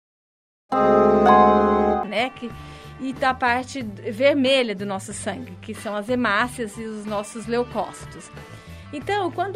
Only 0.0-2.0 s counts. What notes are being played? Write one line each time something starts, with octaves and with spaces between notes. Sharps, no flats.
D2 G#3 C4 G#4
F#5 G#5 C6